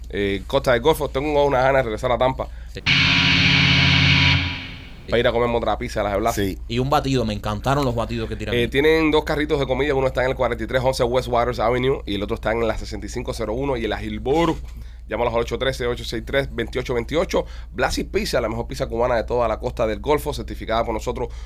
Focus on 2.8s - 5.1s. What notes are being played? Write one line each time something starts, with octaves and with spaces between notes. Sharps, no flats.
F2 C#3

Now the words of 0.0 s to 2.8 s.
Eh, Costa del Golfo, tengo una ganas de regresar a Tampa Sí.